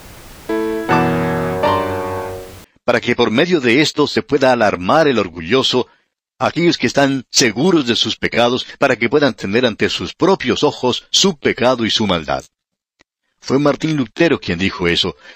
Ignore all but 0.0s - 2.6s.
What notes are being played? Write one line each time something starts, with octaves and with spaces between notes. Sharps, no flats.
A3 E4
F#2 B2 E3 B3 F#5 A5 D6
G2 D5 A5 A#5 C6